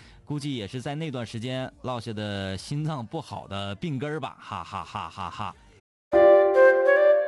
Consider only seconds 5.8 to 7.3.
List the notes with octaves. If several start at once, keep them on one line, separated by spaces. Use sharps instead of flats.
F4 G4 D5
C5
C#5
D5